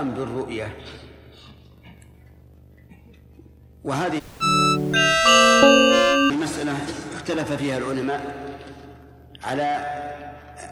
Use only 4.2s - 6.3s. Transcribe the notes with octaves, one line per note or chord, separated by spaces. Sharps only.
D3 F#3 E6
E5 G6 D#7 F7
A#3 C5 D6 F7 F#7
C#4
F4